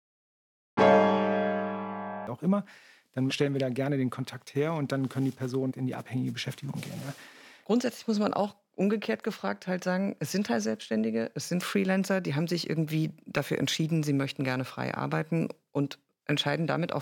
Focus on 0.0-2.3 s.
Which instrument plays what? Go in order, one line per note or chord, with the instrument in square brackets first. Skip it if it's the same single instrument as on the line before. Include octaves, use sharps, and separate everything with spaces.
[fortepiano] G#2 G3 A4 C#5 D#5 F5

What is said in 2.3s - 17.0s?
auch immer. Dann stellen wir da gerne den Kontakt her und dann können die Personen in die abhängige Beschäftigung gehen. Ja? Grundsätzlich muss man auch umgekehrt gefragt halt sagen, es sind halt Selbstständige, es sind Freelancer, die haben sich irgendwie dafür entschieden, sie möchten gerne frei arbeiten und entscheiden damit auch